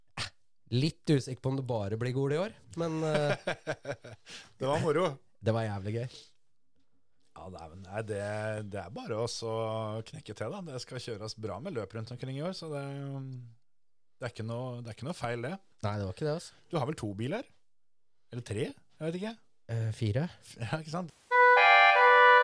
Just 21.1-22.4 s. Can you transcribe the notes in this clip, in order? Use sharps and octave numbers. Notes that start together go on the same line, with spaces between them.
B4
D5 F5 G5 G#5
B4 D5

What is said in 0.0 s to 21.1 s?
Litt usikker på om det bare blir Gol i år, men Det var moro. det var jævlig gøy. Ja, dæven. Nei, det, det er bare å knekke til, da. Det skal kjøres bra med løp rundt omkring i år, så det, det, er, ikke noe, det er ikke noe feil, det. Nei, det var ikke det, altså. Du har vel to biler? Eller tre? Jeg vet ikke. Eh, fire. Ja, ikke sant?